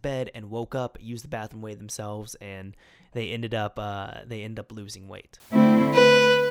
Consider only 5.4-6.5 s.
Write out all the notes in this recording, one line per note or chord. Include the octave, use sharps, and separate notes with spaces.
D3 A3 C4 E4
B4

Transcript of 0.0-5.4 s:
bed and woke up, used the bathroom, weighed themselves, and they ended up uh, they end up losing weight.